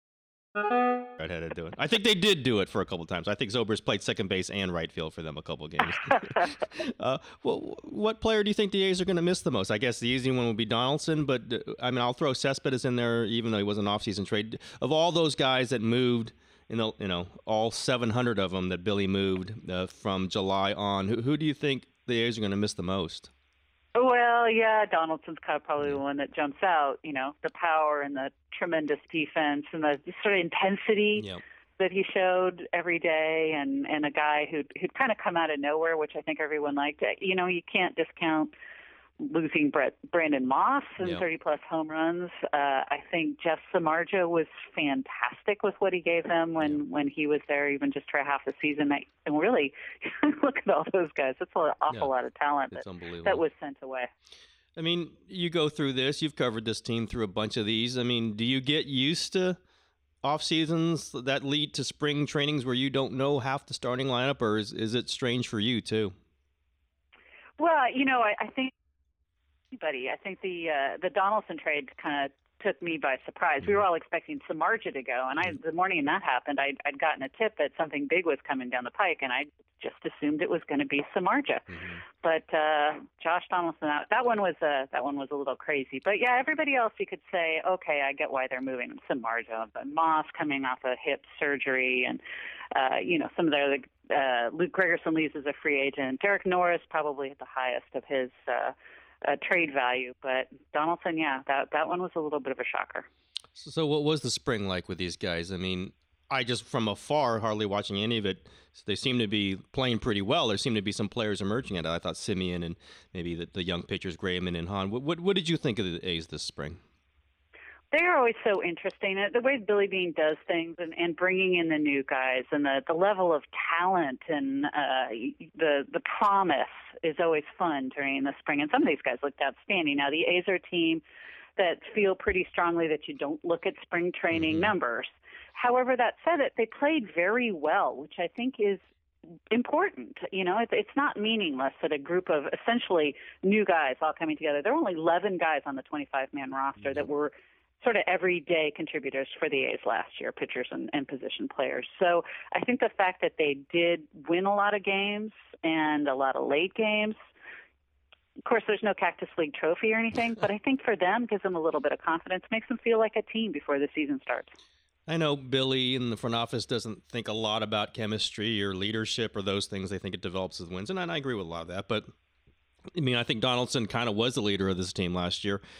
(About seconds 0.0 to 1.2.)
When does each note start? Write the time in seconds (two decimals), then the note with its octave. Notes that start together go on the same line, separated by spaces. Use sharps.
0.56 G#3
0.63 G#4
0.70 B3